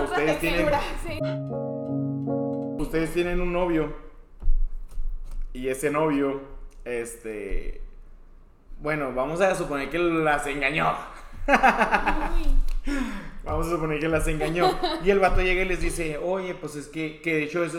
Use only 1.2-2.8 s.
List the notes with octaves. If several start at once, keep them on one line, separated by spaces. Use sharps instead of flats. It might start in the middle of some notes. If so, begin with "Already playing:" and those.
Already playing: C#3 D#5
A#3 C#4
C#3
A#3 C#4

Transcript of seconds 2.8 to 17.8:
ustedes tienen un novio y ese novio, este, bueno, vamos a suponer que las engañó. Vamos a suponer que las engañó. Y el vato llega y les dice, oye, pues es que, que de hecho eso